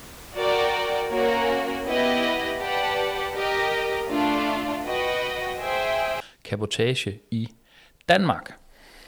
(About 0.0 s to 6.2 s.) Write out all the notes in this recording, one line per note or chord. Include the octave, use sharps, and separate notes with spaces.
F#4 A#4 D5 G5
A#3 C#4 F#4 A#4
B3 E4 G4 B4 D#5
G4 B4 D5 F#5 A5
G4 A#4 D#5
A3 D4 F4
F#4 B4 D#5 G5
G#4 C5 E5 G5